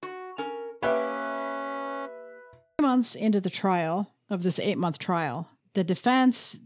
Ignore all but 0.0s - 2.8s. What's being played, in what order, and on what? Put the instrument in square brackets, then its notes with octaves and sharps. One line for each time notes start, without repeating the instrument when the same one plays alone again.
[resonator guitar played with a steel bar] F#4
C#4 A#4
[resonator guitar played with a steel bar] A#3 G4 G5 [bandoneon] C#4 [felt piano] B4 E5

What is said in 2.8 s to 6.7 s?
months into the trial of this 8-month trial, the defense